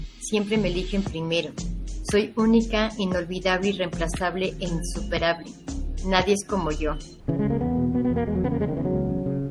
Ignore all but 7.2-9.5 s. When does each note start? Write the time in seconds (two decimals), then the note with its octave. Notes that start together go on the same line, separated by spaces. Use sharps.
7.28 C#3 E3
7.39 G#3
7.45 C#2 A#3
7.61 E2 B3
7.77 B2
7.94 B2 B3
8.05 B3
8.10 E2
8.16 A#3
8.27 E2 G#3
8.35 F#3
8.44 C#3 B3
8.51 A#3
8.60 C#3 G#3
8.68 D#3
8.76 E2 E3
8.85 F#3
8.93 C#2
9.09 C#3
9.26 C#3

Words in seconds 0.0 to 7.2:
Siempre me eligen primero. Soy única, inolvidable, irreemplazable e insuperable. Nadie es como yo.